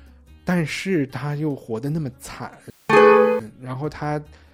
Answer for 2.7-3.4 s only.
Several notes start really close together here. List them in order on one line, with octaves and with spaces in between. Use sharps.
A3 G#4 B4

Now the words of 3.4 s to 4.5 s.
然后她